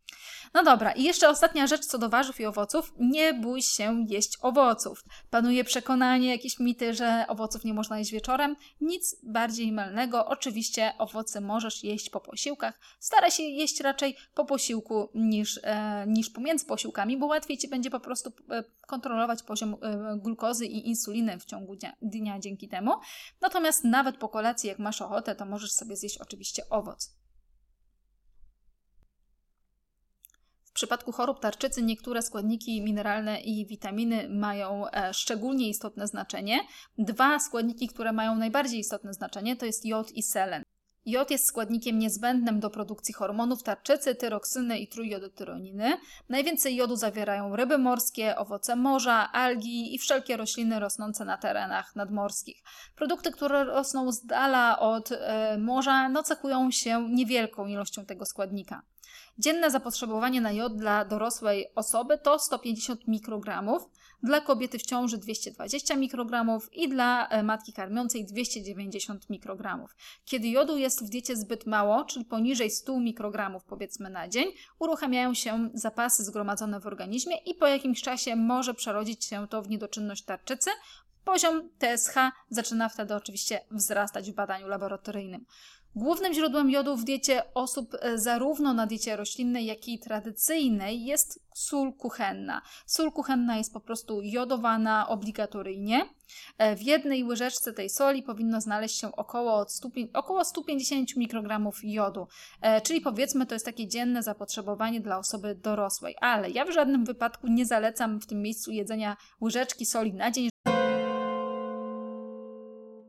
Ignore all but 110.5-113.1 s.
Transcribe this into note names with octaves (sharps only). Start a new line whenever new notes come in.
A3 B4 C5 F5 F#5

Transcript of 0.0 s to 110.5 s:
No dobra, i jeszcze ostatnia rzecz co do warzyw i owoców. Nie bój się jeść owoców. Panuje przekonanie, jakieś mity, że owoców nie można jeść wieczorem. Nic bardziej mylnego. Oczywiście owoce możesz jeść po posiłkach. Staraj się jeść raczej po posiłku niż, e, niż pomiędzy posiłkami, bo łatwiej Ci będzie po prostu e, kontrolować poziom e, glukozy i insuliny w ciągu dnia, dnia dzięki temu. Natomiast nawet po kolacji, jak masz ochotę, to możesz sobie zjeść oczywiście owoc. W przypadku chorób tarczycy niektóre składniki mineralne i witaminy mają e, szczególnie istotne znaczenie. Dwa składniki, które mają najbardziej istotne znaczenie, to jest jod i selen. Jod jest składnikiem niezbędnym do produkcji hormonów tarczycy, tyroksyny i trójjodotyroniny. Najwięcej jodu zawierają ryby morskie, owoce morza, algi i wszelkie rośliny rosnące na terenach nadmorskich. Produkty, które rosną z dala od e, morza, no cechują się niewielką ilością tego składnika. Dzienne zapotrzebowanie na jod dla dorosłej osoby to 150 mikrogramów, dla kobiety w ciąży 220 mikrogramów i dla e, matki karmiącej 290 mikrogramów. Kiedy jodu jest w diecie zbyt mało, czyli poniżej 100 mikrogramów powiedzmy na dzień, uruchamiają się zapasy zgromadzone w organizmie i po jakimś czasie może przerodzić się to w niedoczynność tarczycy, Poziom TSH zaczyna wtedy oczywiście wzrastać w badaniu laboratoryjnym. Głównym źródłem jodu w diecie osób e, zarówno na diecie roślinnej, jak i tradycyjnej jest sól kuchenna. Sól kuchenna jest po prostu jodowana obligatoryjnie. E, w jednej łyżeczce tej soli powinno znaleźć się około, 100, około 150 mikrogramów jodu, e, czyli powiedzmy to jest takie dzienne zapotrzebowanie dla osoby dorosłej. Ale ja w żadnym wypadku nie zalecam w tym miejscu jedzenia łyżeczki soli na dzień,